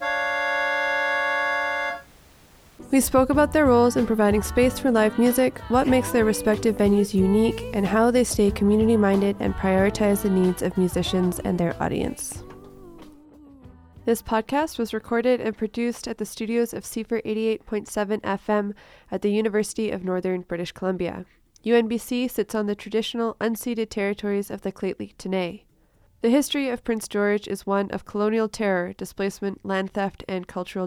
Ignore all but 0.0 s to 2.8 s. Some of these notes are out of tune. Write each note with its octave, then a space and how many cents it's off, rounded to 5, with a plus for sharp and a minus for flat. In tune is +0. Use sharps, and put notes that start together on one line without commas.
D4 +0 C#5 +0 F5 -5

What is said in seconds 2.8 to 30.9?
We spoke about their roles in providing space for live music, what makes their respective venues unique, and how they stay community minded and prioritize the needs of musicians and their audience. This podcast was recorded and produced at the studios of CFUR 88.7 FM at the University of Northern British Columbia. UNBC sits on the traditional unceded territories of the T'enneh. The history of Prince George is one of colonial terror, displacement, land theft, and cultural